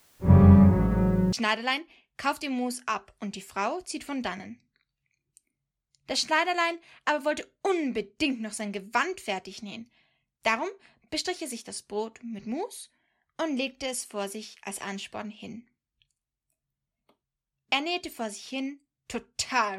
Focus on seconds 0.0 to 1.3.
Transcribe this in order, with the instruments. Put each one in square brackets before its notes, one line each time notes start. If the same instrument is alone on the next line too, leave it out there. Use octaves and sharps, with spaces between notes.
[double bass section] F#1 F2 C#3 G3
A1 G#2 F#3